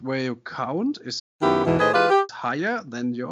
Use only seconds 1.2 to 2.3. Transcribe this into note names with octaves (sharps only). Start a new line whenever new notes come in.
F#2 D#3 B3 E4 G4
E2 G#2 B2 E3
A2 D#3 G#4 B4 C5 D#5
E3 G#3 F4 G4 B4
G4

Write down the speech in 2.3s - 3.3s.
higher than your